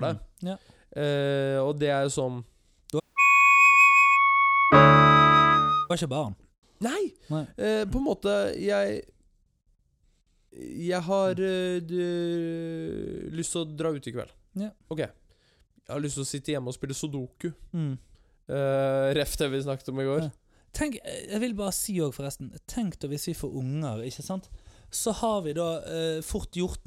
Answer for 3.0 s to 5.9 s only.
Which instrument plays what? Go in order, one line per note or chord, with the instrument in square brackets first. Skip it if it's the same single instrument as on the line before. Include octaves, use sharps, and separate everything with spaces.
[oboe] C#6 [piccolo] D#7
[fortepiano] D2 C#5 [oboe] E4 [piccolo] D#6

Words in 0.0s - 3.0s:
det. Mm. Ja. Eh, og det er jo som Du